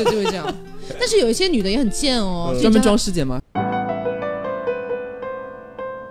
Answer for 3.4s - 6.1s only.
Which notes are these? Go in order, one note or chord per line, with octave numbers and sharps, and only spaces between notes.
A1 A2 G3 B3 F#5
F#5
E5
B4
D5
C5
B4
B4
C5
C5